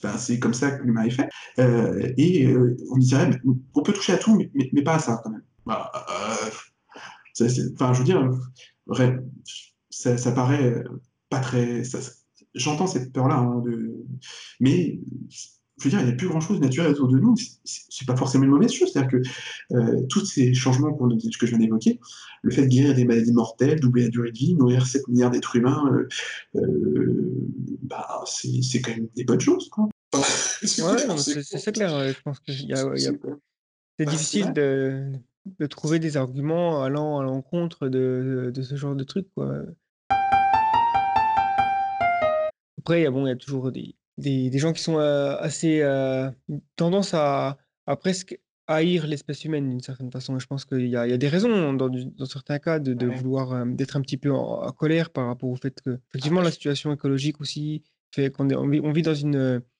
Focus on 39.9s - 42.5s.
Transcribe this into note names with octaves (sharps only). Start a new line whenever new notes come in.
G5
G5
A5
A#5
G5
A5
G5
G5
F5
D#5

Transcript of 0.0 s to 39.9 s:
Enfin, c'est comme ça que l'humain est fait. Euh, et euh, on dirait, on peut toucher à tout, mais, mais, pas à ça quand même. Bah, enfin, je veux dire, ça, ça paraît pas très. J'entends cette peur-là, hein, de... mais je veux dire, il n'y a plus grand-chose de naturel autour de nous. C'est pas forcément une mauvaise chose. C'est-à-dire que euh, tous ces changements que je viens d'évoquer, le fait de guérir des maladies mortelles, doubler la durée de vie, nourrir 7 milliards d'êtres humains, euh, euh, bah, c'est quand même des bonnes choses. Quoi. ouais, c'est clair. Je pense que c'est difficile de, de, trouver des arguments allant à l'encontre de, de, ce genre de trucs. Quoi.